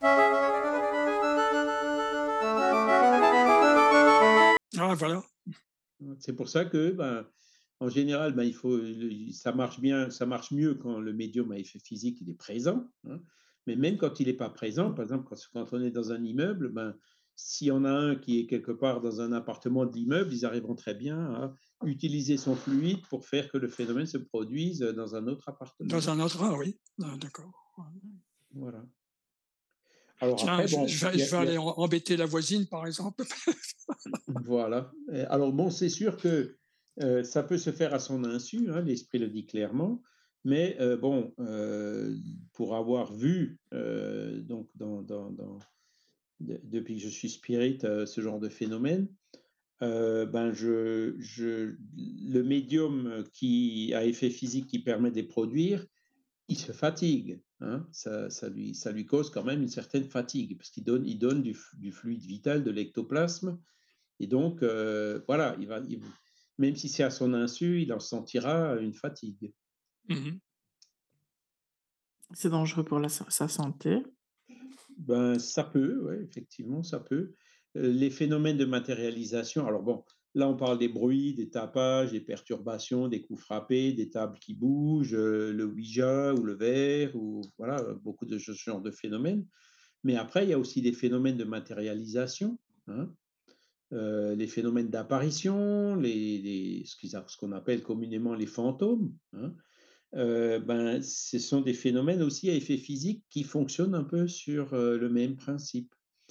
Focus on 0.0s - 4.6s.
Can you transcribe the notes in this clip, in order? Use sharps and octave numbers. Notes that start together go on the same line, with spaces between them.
C#4 E5
G#4 E5
C#4 E5
C#5
G#4 D5
D4 D5
B4
G#4 D5
D4 B5
G#4 G#5
D4 E6
A4 F#6
D4 F#6
A4 F#6
D4
A4
D4
A4
A3 E6
C#4 F#4 E6
A3 D6
C#4 F#4 E5
B3 F#5
G#5
E4 G#4 A5
B3 B5
E4 G#4 D6
D4 E6
A4 D6
D4 C#6
A4 C#6
A3 B5
E4 A4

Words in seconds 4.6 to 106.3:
Ah, voilà. C'est pour ça que, ben, en général, ben, il faut, ça marche bien, ça marche mieux quand le médium à effet physique il est présent. hein. Mais même quand il n'est pas présent, par exemple, quand, quand on est dans un immeuble, ben, s'il y en a un qui est quelque part dans un appartement de l'immeuble, ils arriveront très bien à utiliser son fluide pour faire que le phénomène se produise dans un autre appartement. Dans un autre, ah oui, Ah, d'accord. Voilà. Alors Tiens, après, je, bon, je vais, a- je a- aller embêter la voisine, par exemple. Voilà. Alors bon, c'est sûr que euh, ça peut se faire à son insu, hein, l'esprit le dit clairement, mais euh, bon, euh, pour avoir vu, donc dans, dans- dans- de- depuis que je suis spirit, ce genre de phénomène, ben je, je, le médium qui a effet physique qui permet de les produire, il se fatigue. Hein. Ça, ça lui, ça lui cause quand même une certaine fatigue, parce qu'il donne, il donne du, fluide vital, de l'ectoplasme, et donc, euh, voilà, il va, il- même si c'est à son insu, il en sentira une fatigue. Mhm. C'est dangereux pour la, sa santé. Ben, ça peut, ouais, effectivement, ça peut. Euh, Les phénomènes de matérialisation, alors bon, là on parle des bruits, des tapages, des perturbations, des coups frappés, des tables qui bougent, euh, le Ouija ou le verre, ou voilà, beaucoup de ce genre de phénomènes. Mais après, il y a aussi des phénomènes de matérialisation, hein. Euh, les phénomènes d'apparition, les, ce qu'on appelle communément les fantômes. hein. Euh, ben, ce sont des phénomènes aussi à effet physique qui fonctionnent un peu sur le même principe.